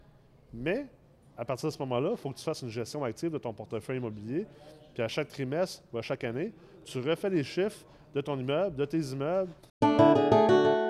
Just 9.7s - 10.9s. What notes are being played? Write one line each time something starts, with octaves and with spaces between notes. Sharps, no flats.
A3 D4
D3 E4
D3 G#4
A3 G#4
D3 F#4
A3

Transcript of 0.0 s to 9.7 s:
mais à partir de ce moment-là, il faut que tu fasses une gestion active de ton portefeuille immobilier. Puis à chaque trimestre ou à chaque année, tu refais les chiffres de ton immeuble, de tes immeubles,